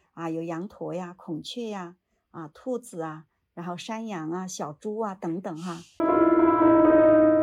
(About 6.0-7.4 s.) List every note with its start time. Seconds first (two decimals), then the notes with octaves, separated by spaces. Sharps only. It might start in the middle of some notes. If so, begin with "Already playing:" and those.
Already playing: D#4 E4
6.08 F4
6.39 E4
6.62 D#4
6.85 D#4